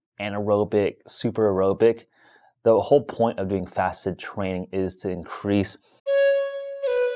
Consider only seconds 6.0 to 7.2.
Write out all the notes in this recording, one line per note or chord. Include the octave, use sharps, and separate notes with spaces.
C#5
C#5
B4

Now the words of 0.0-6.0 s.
anaerobic, super aerobic, the whole point of doing fasted training is to increase